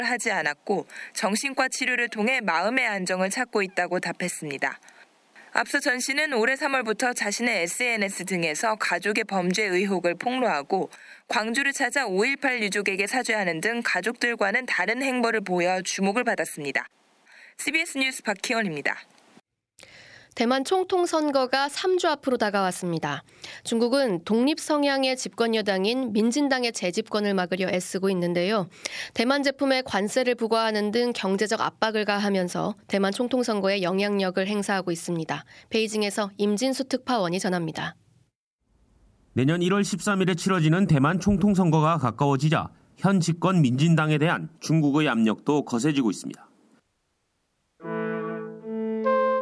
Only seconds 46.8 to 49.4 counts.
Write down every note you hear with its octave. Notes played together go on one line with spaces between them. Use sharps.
E3 A3
A3
C5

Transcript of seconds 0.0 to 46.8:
하지 않았고 정신과 치료를 통해 마음의 안정을 찾고 있다고 답했습니다. 앞서 전 씨는 올해 3월부터 자신의 SNS 등에서 가족의 범죄 의혹을 폭로하고 광주를 찾아 5.18 유족에게 사죄하는 등 가족들과는 다른 행보를 보여 주목을 받았습니다. CBS 뉴스 박희원입니다. 대만 총통 선거가 3주 앞으로 다가왔습니다. 중국은 독립 성향의 집권 여당인 민진당의 재집권을 막으려 애쓰고 있는데요. 대만 제품에 관세를 부과하는 등 경제적 압박을 가하면서 대만 총통 선거에 영향력을 행사하고 있습니다. 베이징에서 임진수 특파원이 전합니다. 내년 1월 13일에 치러지는 대만 총통 선거가 가까워지자 현 집권 민진당에 대한 중국의 압력도 거세지고 있습니다.